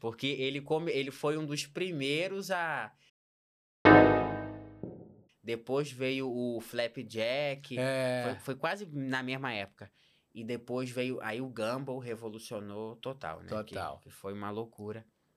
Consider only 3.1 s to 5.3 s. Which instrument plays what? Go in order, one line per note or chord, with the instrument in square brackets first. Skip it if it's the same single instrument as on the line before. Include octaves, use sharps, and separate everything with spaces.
[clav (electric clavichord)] G#1 D3 E3 D#4 A4 A#5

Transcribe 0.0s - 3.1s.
Porque ele, come, ele foi um dos primeiros a.